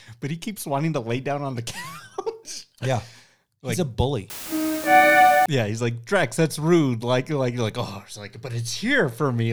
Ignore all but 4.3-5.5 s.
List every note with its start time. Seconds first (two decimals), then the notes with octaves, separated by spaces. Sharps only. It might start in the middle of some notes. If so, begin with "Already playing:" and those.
4.48 D#4
4.86 D5 F#5